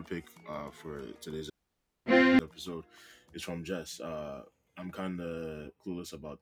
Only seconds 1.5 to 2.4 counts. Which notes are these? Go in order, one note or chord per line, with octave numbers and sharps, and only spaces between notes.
C4 F4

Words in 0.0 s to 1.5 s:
pick uh, for today's